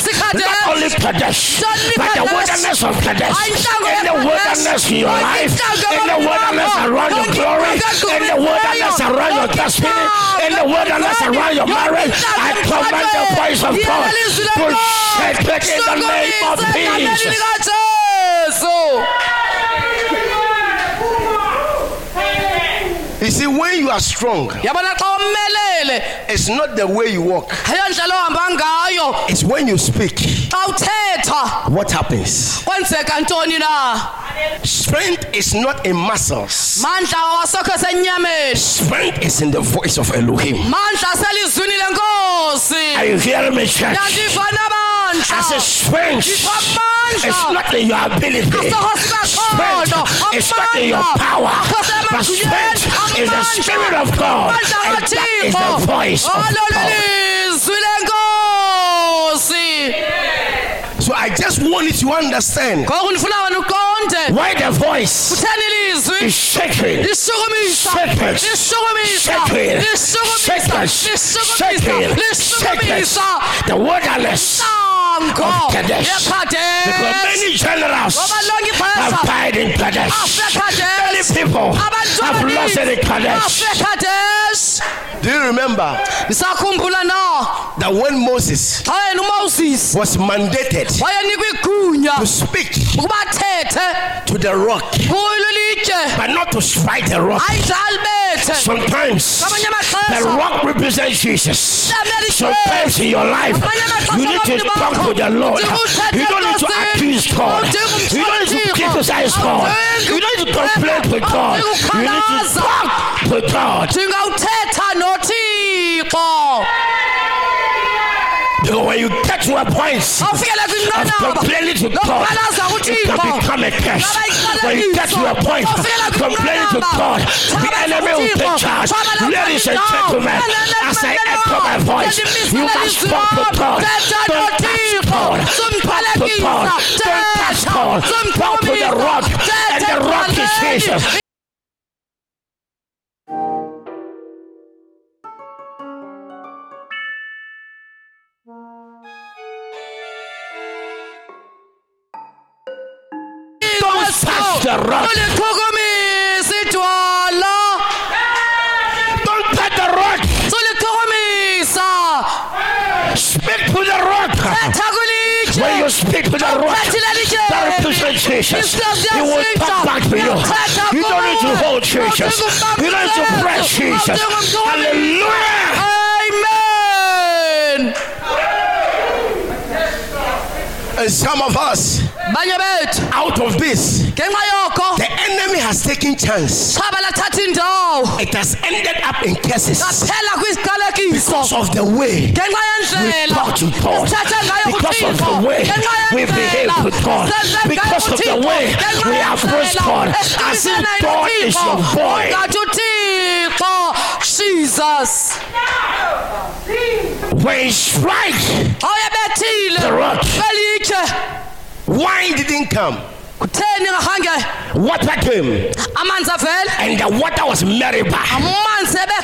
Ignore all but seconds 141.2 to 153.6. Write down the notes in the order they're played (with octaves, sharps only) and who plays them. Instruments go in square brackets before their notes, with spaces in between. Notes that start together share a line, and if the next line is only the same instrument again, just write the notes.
[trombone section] A#1 D#3 [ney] G5
[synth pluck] E4 F#4 G4 A#4 B4 D5
[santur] A4
C#5
C#5
C#4
G3
F#5
D6
C#5
[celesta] E6 A6 C#7 E7 F#7
[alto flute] A#3
[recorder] G#5 [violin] D#6
[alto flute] A4 [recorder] F#5
[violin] D5 E5
[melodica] F5
[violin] E4 F#4 [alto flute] A4
[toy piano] G4
A5
C5
D#4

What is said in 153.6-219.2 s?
Don't touch the rock. You speak to the rock, that represents Jesus. He will talk back to you. You don't need to hold Jesus. You don't need to press Jesus. Hallelujah. amen And some of us, out of this, the enemy has taken chance. chaba lathatha indawo. It has ended up in curses because of the way we talk to God, because of the way we behave with God, because of the way we approach God, as if God is your boy. Uthixo jesus When he awuyebethile The rock. wine didn't come. water came and the water was Meribah. amanzi